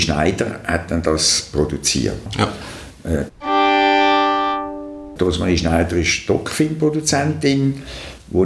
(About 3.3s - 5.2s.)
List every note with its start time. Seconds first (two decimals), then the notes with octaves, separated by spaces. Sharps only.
3.44 D4 G4